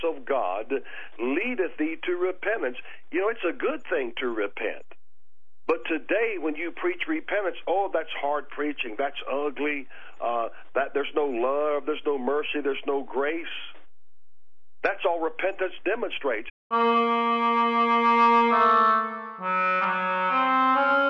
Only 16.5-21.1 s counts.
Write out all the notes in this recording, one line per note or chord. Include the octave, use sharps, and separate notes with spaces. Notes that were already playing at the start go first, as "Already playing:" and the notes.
A#3
A3
F#3
G3
F#3
C4
C#4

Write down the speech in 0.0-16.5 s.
of God leadeth thee to repentance. You know, it's a good thing to repent. But today, when you preach repentance, oh, that's hard preaching. That's ugly. Uh, that there's no love. There's no mercy. There's no grace. That's all repentance demonstrates: